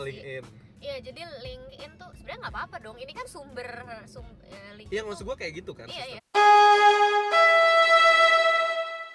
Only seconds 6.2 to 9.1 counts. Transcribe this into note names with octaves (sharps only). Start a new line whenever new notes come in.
G#4
E5